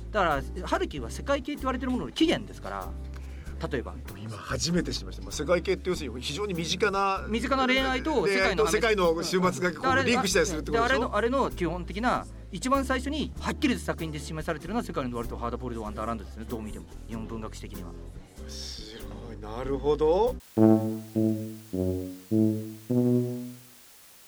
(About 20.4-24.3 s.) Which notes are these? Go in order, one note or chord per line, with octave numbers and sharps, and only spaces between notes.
A2
A2
F#2
A2
B2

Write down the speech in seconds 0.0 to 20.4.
だから春樹は世界系って言われてるものの起源ですから例えば。今初めて知りました、まあ、世界系って要するに非常に身近な身近な恋愛と世界のと世界の週末がリンクしたりするってことでしょ？あれのあれの基本的な一番最初にはっきりと作品で示されてるのは世界の終わりとハードボールド・ワンダーランドですね。どう見ても。日本文学史的にはなるほど。